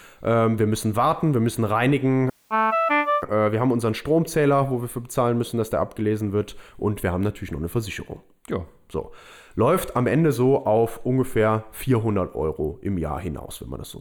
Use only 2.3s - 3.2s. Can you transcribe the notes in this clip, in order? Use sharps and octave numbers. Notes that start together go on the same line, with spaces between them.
A3
E5
D4
D5